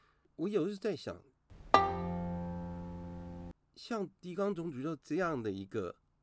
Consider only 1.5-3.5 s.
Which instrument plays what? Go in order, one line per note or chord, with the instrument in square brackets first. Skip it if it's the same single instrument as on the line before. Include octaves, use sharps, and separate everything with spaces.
[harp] F2 [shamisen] G4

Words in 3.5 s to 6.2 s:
像狄刚总主教这样的一个